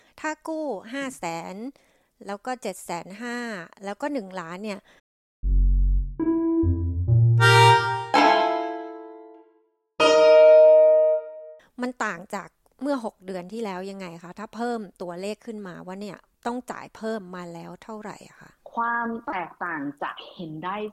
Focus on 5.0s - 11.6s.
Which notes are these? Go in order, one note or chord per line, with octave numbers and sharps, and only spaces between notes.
F#1
E4
F2
A#2
G4 A#4
E4 F4 A4 G#5
A#4 D#5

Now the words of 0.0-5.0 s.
ถ้ากู้ 5 0 0แสน แล้วก็7 5 0 0 0แล้วก็ 1 ล้านเนี่ย